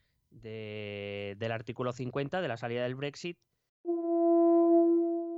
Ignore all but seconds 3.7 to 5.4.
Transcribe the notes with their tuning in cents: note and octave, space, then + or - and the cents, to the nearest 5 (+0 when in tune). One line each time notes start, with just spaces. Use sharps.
E4 +40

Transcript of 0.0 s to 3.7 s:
de- del artículo 50 de la salida del Brexit,